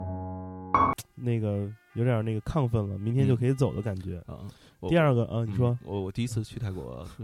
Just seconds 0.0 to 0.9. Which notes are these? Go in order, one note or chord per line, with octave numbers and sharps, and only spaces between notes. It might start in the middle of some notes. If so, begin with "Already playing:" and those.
Already playing: F#2
C#6